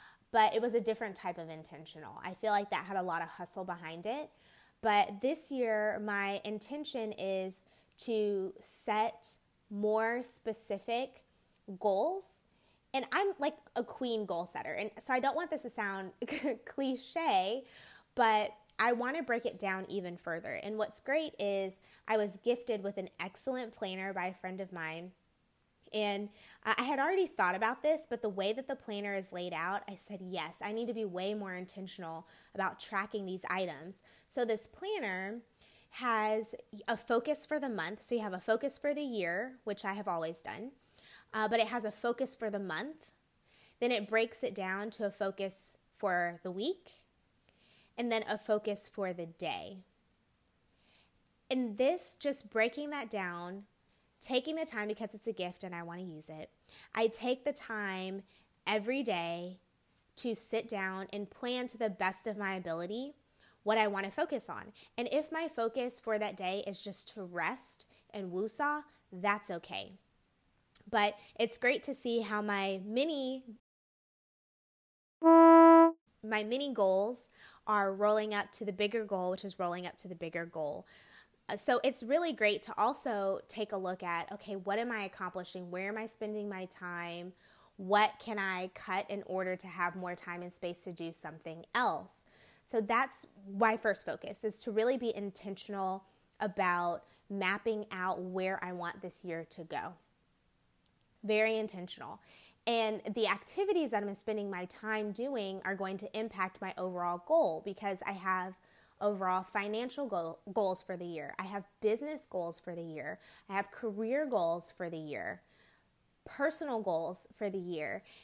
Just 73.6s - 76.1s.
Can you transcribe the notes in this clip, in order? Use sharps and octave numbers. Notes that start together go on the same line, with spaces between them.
E4